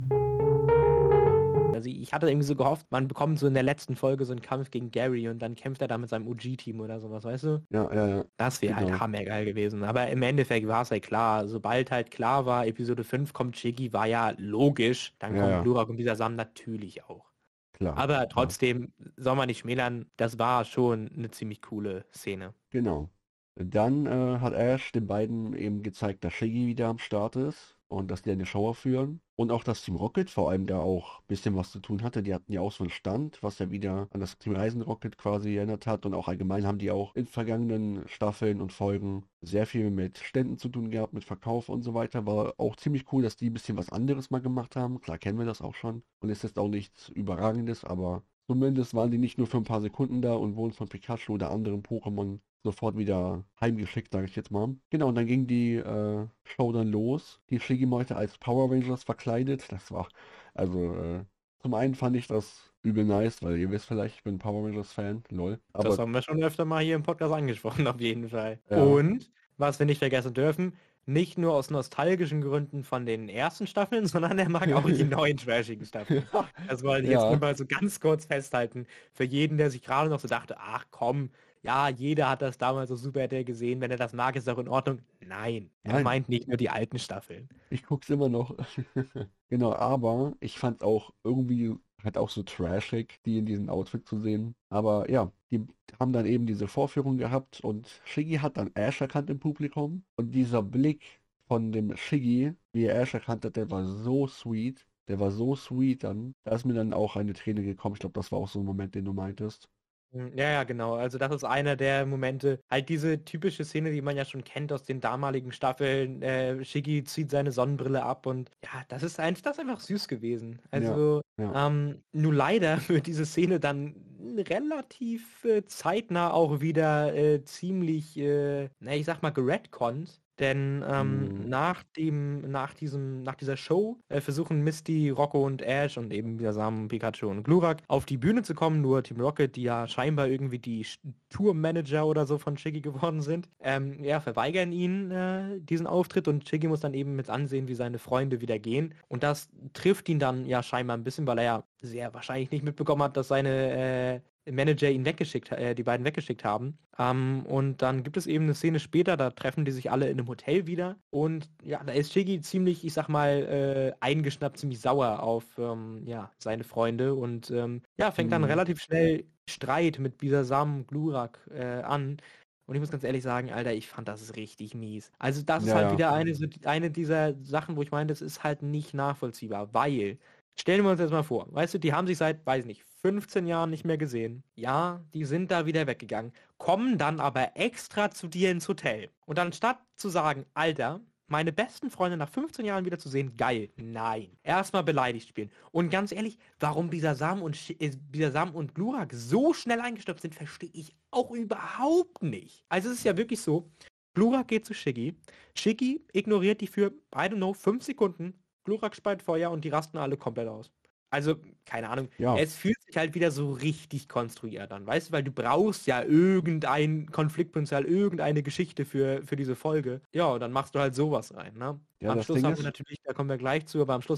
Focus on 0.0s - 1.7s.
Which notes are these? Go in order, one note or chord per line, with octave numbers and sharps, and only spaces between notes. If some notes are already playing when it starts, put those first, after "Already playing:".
Already playing: C3
D2 G#4
C#3 A4
D2 A#4
G#4
C#3 G4
G#4
F#2 A4
D#3 G#4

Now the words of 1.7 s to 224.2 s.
Also ich hatte irgendwie so gehofft, man bekommt so in der letzten Folge so einen Kampf gegen Gary und dann kämpft er da mit seinem OG-Team oder sowas, weißt du? Ja, ja, ja. Das wäre halt genau. halt hammergeil gewesen. Aber im Endeffekt war es halt klar, sobald halt klar war, Episode 5 kommt Shiggy, war ja logisch, dann ja, kommt ja. Glurak und dieser Sam natürlich auch. Klar. Aber trotzdem ja. soll man nicht schmälern, das war schon eine ziemlich coole Szene. Genau. Dann äh, hat Ash den beiden eben gezeigt, dass Shiggy wieder am Start ist und dass die eine Shower führen. Und auch das Team Rocket vor allem da auch ein bisschen was zu tun hatte. Die hatten ja auch so einen Stand, was ja wieder an das Team Reisen Rocket quasi erinnert hat. Und auch allgemein haben die auch in vergangenen Staffeln und Folgen sehr viel mit Ständen zu tun gehabt, mit Verkauf und so weiter. War auch ziemlich cool, dass die ein bisschen was anderes mal gemacht haben. Klar kennen wir das auch schon. Und ist auch nichts Überragendes, aber Zumindest waren die nicht nur für ein paar Sekunden da und wurden von Pikachu oder anderen Pokémon sofort wieder heimgeschickt, sage ich jetzt mal. Genau, und dann ging die äh, Show dann los. Die Shigimote als Power Rangers verkleidet. Das war, also, äh, zum einen fand ich das übel nice, weil ihr wisst vielleicht, ich bin Power Rangers Fan, lol. Aber das haben wir schon öfter mal hier im Podcast angesprochen, auf jeden Fall. Ja. Und, was wir nicht vergessen dürfen, nicht nur aus nostalgischen Gründen von den ersten Staffeln, sondern er mag auch die neuen trashigen Staffeln. Das wollte ich ja. jetzt mal so ganz kurz festhalten. Für jeden, der sich gerade noch so dachte, ach komm, ja, jeder hat das damals so super gesehen, wenn er das mag, ist auch in Ordnung. Nein, er Nein. meint nicht nur die alten Staffeln. Ich guck's immer noch. genau, aber ich fand auch irgendwie halt auch so trashig, die in diesem Outfit zu sehen. Aber ja, die haben dann eben diese Vorführung gehabt und Shiggy hat dann Ash erkannt im Publikum. Und dieser Blick von dem Shiggy, wie er Ash erkannt hat, der war so sweet. Der war so sweet dann. Da ist mir dann auch eine Träne gekommen. Ich glaube, das war auch so ein Moment, den du meintest. Hm, ja, ja, genau. Also das ist einer der Momente, halt diese typische Szene, die man ja schon kennt aus den damaligen Staffeln. Äh, Shiggy zieht seine Sonnenbrille ab und ja, das ist einfach, das ist einfach süß gewesen. Also ja, ja. Ähm, nur leider wird diese Szene dann relativ äh, zeitnah auch wieder äh, ziemlich, äh, na ich sag mal, geredconnt. Denn ähm, mm. nach dem, nach diesem, nach dieser Show äh, versuchen Misty, Rocco und Ash und eben wieder Samen, Pikachu und Glurak auf die Bühne zu kommen. Nur Team Rocket, die ja scheinbar irgendwie die Tourmanager oder so von Shiggy geworden sind, ähm, ja, verweigern ihn äh, diesen Auftritt und Shiggy muss dann eben mit ansehen, wie seine Freunde wieder gehen. Und das trifft ihn dann ja scheinbar ein bisschen, weil er ja sehr wahrscheinlich nicht mitbekommen hat, dass seine äh, Manager ihn weggeschickt, äh, die beiden weggeschickt haben. Ähm, und dann gibt es eben eine Szene später, da treffen die sich alle in einem Hotel wieder. Und ja, da ist Shiggy ziemlich, ich sag mal, äh, eingeschnappt, ziemlich sauer auf ähm, ja, seine Freunde und ähm, ja, fängt dann mhm. relativ schnell Streit mit Bisasam Glurak äh, an. Und ich muss ganz ehrlich sagen, Alter, ich fand das richtig mies. Also das ist ja, halt wieder eine, so, eine dieser Sachen, wo ich meine, das ist halt nicht nachvollziehbar, weil Stellen wir uns jetzt mal vor, weißt du, die haben sich seit, weiß nicht, 15 Jahren nicht mehr gesehen. Ja, die sind da wieder weggegangen, kommen dann aber extra zu dir ins Hotel. Und anstatt zu sagen, Alter, meine besten Freunde nach 15 Jahren wieder zu sehen, geil. Nein. Erstmal beleidigt spielen. Und ganz ehrlich, warum dieser Sam und, äh, dieser Sam und Glurak so schnell eingestopft sind, verstehe ich auch überhaupt nicht. Also es ist ja wirklich so, Glurak geht zu Shiggy. Shiggy ignoriert die für, I don't know, fünf Sekunden. Glurak speit Feuer und die rasten alle komplett aus. Also, keine Ahnung. Ja. Es fühlt sich halt wieder so richtig konstruiert an, weißt du, weil du brauchst ja irgendein Konfliktpotenzial, irgendeine Geschichte für, für diese Folge. Ja, und dann machst du halt sowas rein, ne? Ja, am Schluss Ding haben wir natürlich, da kommen wir gleich zu, aber am Schluss